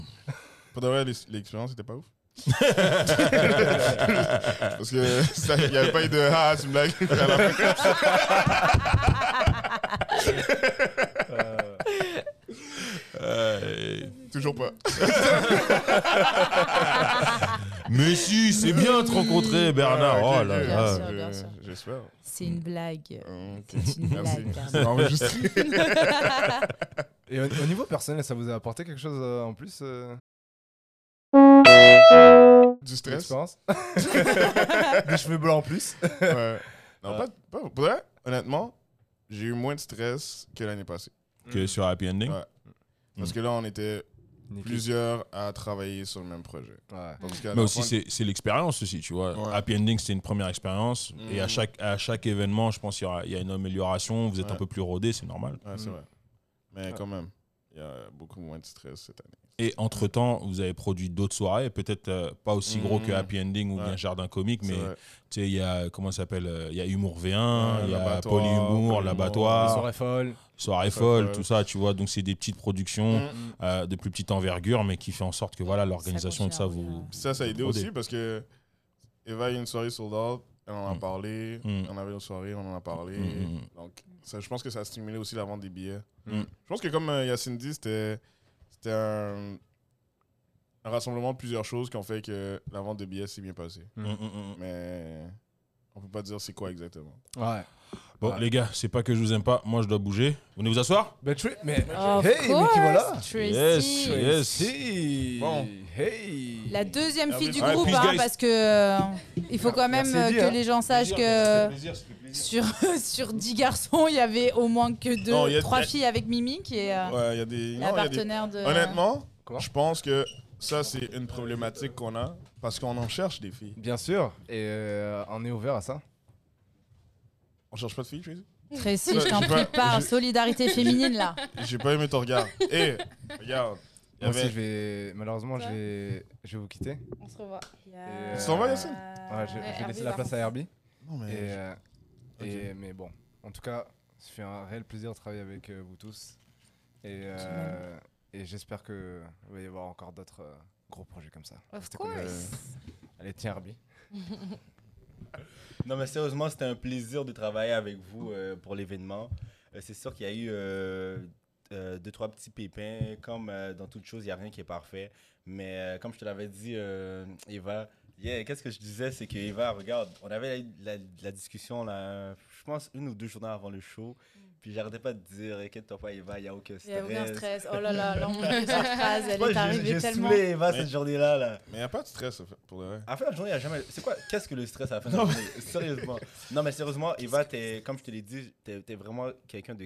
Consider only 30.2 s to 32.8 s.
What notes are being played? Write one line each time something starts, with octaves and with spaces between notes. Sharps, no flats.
C#4
B2 E5
B3